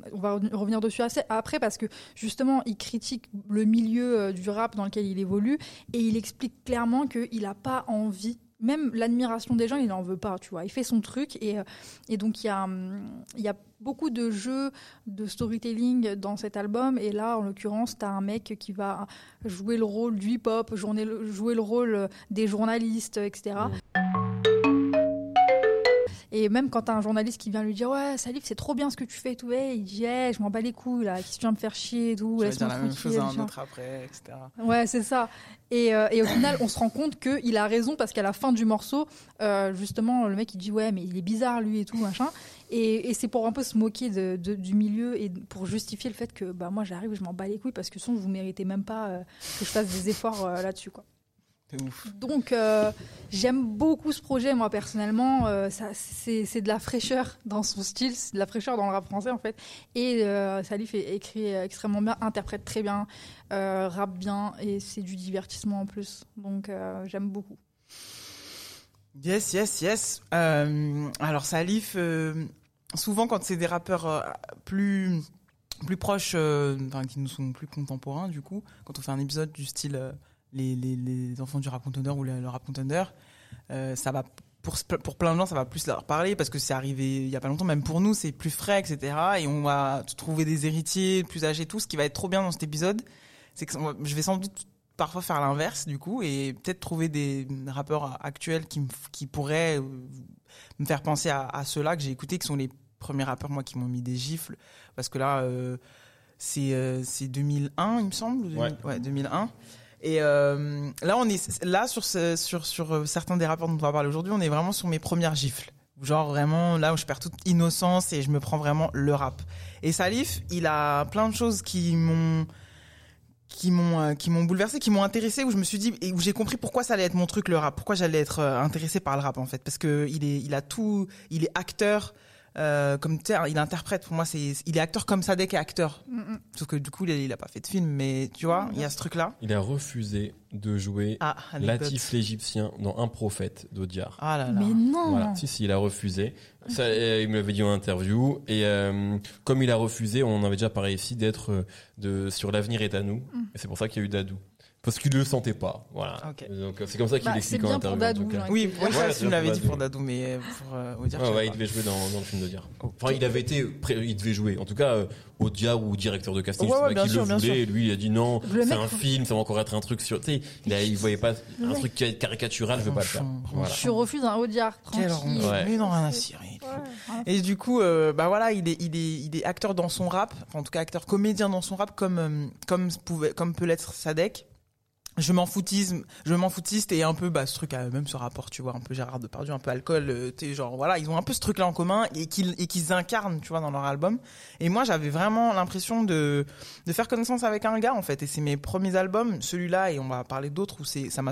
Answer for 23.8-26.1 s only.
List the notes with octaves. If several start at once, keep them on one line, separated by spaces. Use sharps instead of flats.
F#3
A2
A4
C#4
D#5
F#5
C5
A4
B4